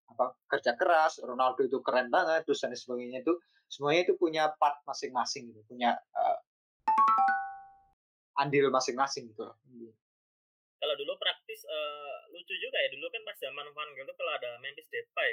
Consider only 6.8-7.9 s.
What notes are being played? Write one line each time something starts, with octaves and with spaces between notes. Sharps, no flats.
A5
C#6
E6
G5
F#6